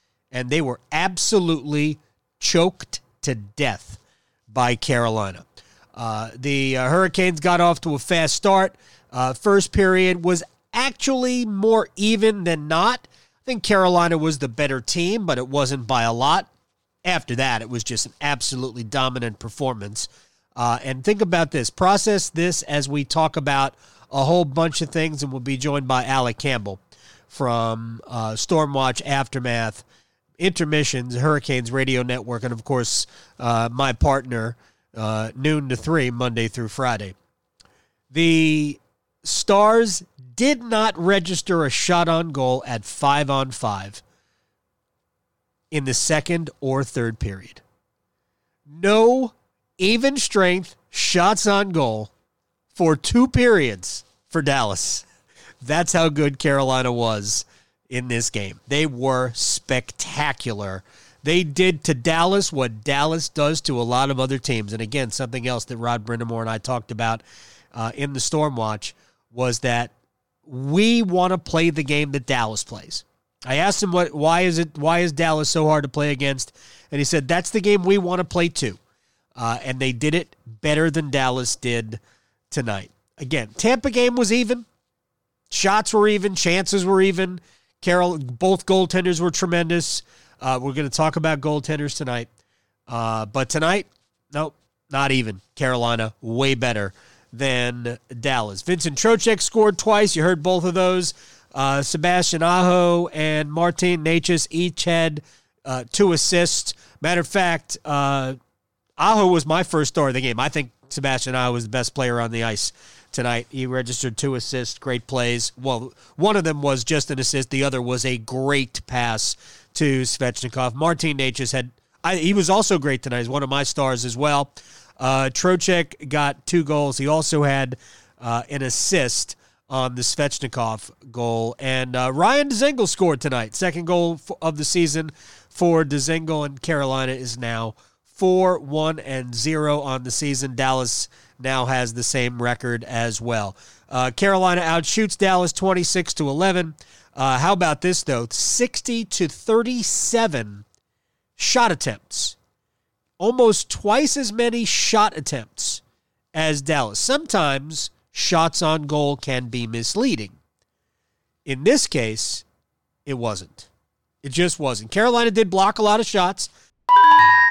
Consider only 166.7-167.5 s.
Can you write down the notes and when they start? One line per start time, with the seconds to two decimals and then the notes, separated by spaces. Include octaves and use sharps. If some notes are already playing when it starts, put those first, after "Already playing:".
166.89 B5
166.96 G6
167.04 G#6
167.11 A5
167.19 A#6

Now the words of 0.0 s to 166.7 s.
and they were absolutely choked to death by Carolina. Uh, the uh, Hurricanes got off to a fast start. Uh, first period was actually more even than not. I think Carolina was the better team, but it wasn't by a lot. After that, it was just an absolutely dominant performance. Uh, and think about this. Process this as we talk about a whole bunch of things, and we'll be joined by Alec Campbell from uh, Stormwatch Aftermath, Intermissions, Hurricanes Radio Network, and of course, uh, my partner, uh, noon to three, Monday through Friday. The Stars did not register a shot on goal at five on five in the second or third period. No even strength shots on goal for two periods for Dallas. That's how good Carolina was in this game. They were spectacular. They did to Dallas what Dallas does to a lot of other teams. And again, something else that Rod Brind'Amour and I talked about uh, in the Storm Watch was that we want to play the game that Dallas plays. I asked him what why is it why is Dallas so hard to play against, and he said that's the game we want to play too, uh, and they did it better than Dallas did tonight. Again, Tampa game was even, shots were even, chances were even. Carol, both goaltenders were tremendous. Uh, we're going to talk about goaltenders tonight, uh, but tonight, nope, not even. Carolina way better than Dallas. Vincent Trocheck scored twice. You heard both of those. Uh, Sebastian Aho and Martin Necas each had uh, two assists. Matter of fact, uh, Aho was my first star of the game. I think Sebastian Aho was the best player on the ice tonight. He registered two assists, great plays. Well, one of them was just an assist. The other was a great pass to Svechnikov. Martin Necas had, I, he was also great tonight. He's one of my stars as well. Uh, Trocheck got two goals. He also had uh, an assist on the Svechnikov goal. And uh, Ryan Dzingel scored tonight. Second goal of the season for Dzingel, and Carolina is now 4 1 and 0 on the season. Dallas now has the same record as well. Uh, Carolina outshoots Dallas 26 to 11. Uh, how about this, though? 60 to 37 shot attempts. Almost twice as many shot attempts as Dallas. Sometimes shots on goal can be misleading. In this case, it wasn't. It just wasn't. Carolina did block a lot of shots.